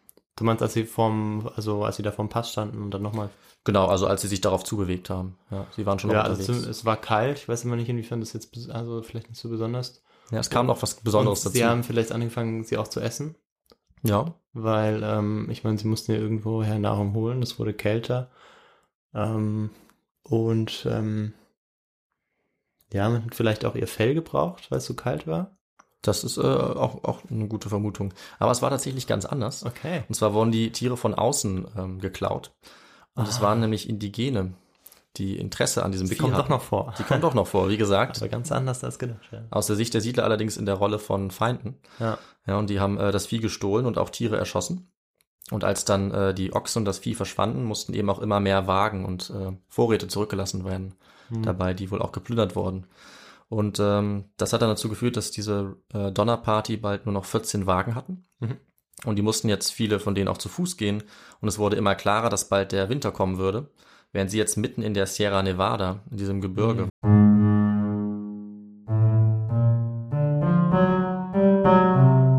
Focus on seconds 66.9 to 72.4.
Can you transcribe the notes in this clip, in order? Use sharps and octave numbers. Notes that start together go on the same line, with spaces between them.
G#2
G#2
A2
A#2
D3
F3
F#3
G3
F#3
C3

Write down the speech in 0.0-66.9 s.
Du meinst, als sie vom, also als sie da vom Pass standen und dann nochmal. Genau, also als sie sich darauf zubewegt haben. Ja, sie waren schon Ja, noch also unterwegs. es war kalt. Ich weiß immer nicht, inwiefern das jetzt, also vielleicht nicht so besonders. ja, es kam noch was Besonderes und Sie dazu. haben vielleicht angefangen, sie auch zu essen, ja, weil, ähm, ich meine, sie mussten ja irgendwoher Nahrung holen. Es wurde kälter. Ähm, und, ähm, ja, man hat vielleicht auch ihr Fell gebraucht, weil es so kalt war. Das ist äh, auch, auch eine gute Vermutung. Aber es war tatsächlich ganz anders. Okay. Und zwar wurden die Tiere von außen ähm, geklaut. Und es Ah. waren nämlich Indigene, die Interesse an diesem Vieh kommt doch hatten. noch vor. Die kommt doch noch vor, wie gesagt. Aber ganz anders als gedacht, ja. Aus der Sicht der Siedler allerdings in der Rolle von Feinden. Ja. Ja, und die haben äh, das Vieh gestohlen und auch Tiere erschossen. Und als dann äh, die Ochsen und das Vieh verschwanden, mussten eben auch immer mehr Wagen und äh, Vorräte zurückgelassen werden. Hm. Dabei, die wohl auch geplündert wurden. Und ähm, das hat dann dazu geführt, dass diese äh, Donnerparty bald nur noch 14 Wagen hatten. Mhm. Und die mussten jetzt viele von denen auch zu Fuß gehen. Und es wurde immer klarer, dass bald der Winter kommen würde, während sie jetzt mitten in der Sierra Nevada, in diesem Gebirge Mhm.